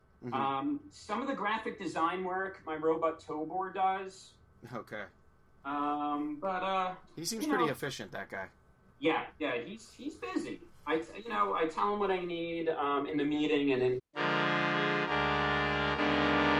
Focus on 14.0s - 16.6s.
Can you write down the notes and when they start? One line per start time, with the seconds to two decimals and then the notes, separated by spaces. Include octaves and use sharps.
14.15 D3 F3 G#3 A#4
14.46 G#4
14.76 G#4
15.06 D2 D3 G#3 D4 A#4
15.96 D#2 D3 G#3 B3 D4